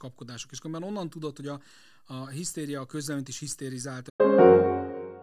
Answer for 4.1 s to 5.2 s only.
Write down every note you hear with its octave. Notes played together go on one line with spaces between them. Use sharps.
G#3 C#4 G#4 C5
F#2 F#4 A#4